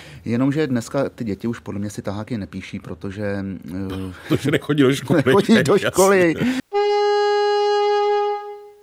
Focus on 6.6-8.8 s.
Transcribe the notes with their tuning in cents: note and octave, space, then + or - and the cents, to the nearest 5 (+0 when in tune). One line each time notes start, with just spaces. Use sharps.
G#4 -10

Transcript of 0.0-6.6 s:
Jenomže dneska ty děti už podle mě si taháky nepíší, protože... Protože nechodí do školy. Nechodí do školy,